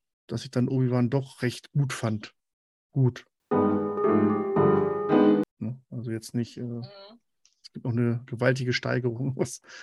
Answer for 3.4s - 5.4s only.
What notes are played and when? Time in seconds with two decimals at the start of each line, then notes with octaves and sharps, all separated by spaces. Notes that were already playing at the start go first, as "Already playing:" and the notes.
3.51 G2 D#3 G#3 B3 G#4
3.97 G#4
4.04 G#2 F3 A3 G4
4.30 G4
4.56 G2 D3 F3 G#4
5.09 D#3 G#3 B3 D4